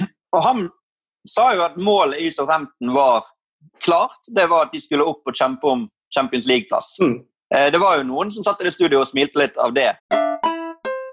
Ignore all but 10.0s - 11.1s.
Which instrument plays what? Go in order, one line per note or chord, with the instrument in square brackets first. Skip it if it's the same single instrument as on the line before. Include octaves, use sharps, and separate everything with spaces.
[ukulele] D4 F#4 E5 F5
E4 B5
C5